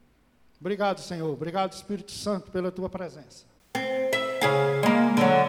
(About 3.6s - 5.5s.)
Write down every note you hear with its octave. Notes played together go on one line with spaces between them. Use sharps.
C4
E5
C#3 G#4 F5
G#3 A#3
D3 F#3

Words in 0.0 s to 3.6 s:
Obrigado, Senhor. Obrigado, Espírito Santo, pela tua presença.